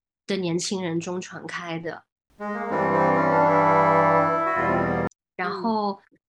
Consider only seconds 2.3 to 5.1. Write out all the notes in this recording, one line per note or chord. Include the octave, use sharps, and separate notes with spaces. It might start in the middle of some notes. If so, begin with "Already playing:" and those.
G#3
A#3
G2 E3 G3 C4
C4
C#4
D4
E4
F#4
E2 B2 G3 F4
C4
B3
A#3